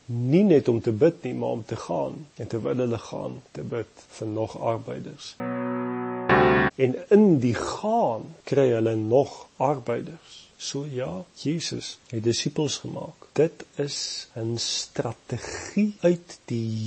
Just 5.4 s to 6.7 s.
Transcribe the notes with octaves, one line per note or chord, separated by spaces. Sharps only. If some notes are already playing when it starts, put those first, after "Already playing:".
Already playing: B2 F#3 B3
D2 C3 G3 C4 F#4